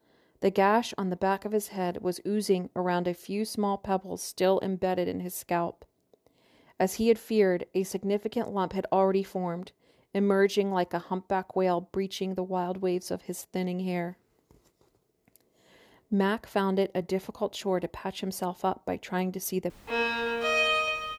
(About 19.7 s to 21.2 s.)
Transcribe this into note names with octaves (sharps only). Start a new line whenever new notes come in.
A#3
D#5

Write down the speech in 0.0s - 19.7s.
The gash on the back of his head was oozing around a few small pebbles still embedded in his scalp. As he had feared, a significant lump had already formed, emerging like a humpback whale breaching the wild waves of his thinning hair. Mac found it a difficult chore to patch himself up by trying to see the